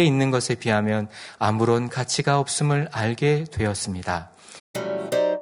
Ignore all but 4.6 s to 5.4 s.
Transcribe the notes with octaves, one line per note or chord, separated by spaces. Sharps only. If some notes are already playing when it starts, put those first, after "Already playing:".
A#2 E3 F#3 G3 A3 C#4
F#3 D#4 G4 C5 D5 A#5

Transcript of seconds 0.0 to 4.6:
있는 것에 비하면 아무런 가치가 없음을 알게 되었습니다.